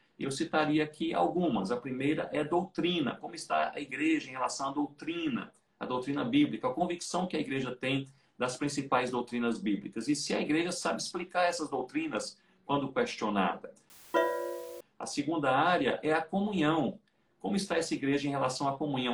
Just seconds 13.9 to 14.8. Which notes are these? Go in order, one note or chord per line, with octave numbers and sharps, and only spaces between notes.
F4 B4 C#5 D5 E5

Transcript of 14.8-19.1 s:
A segunda área é a comunhão. Como está essa igreja em relação à comunhão?